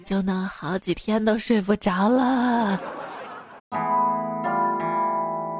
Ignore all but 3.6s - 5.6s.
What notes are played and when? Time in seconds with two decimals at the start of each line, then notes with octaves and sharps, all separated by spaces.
3.72 E3 G#3 A3 B3
4.44 G3 F4
4.80 E3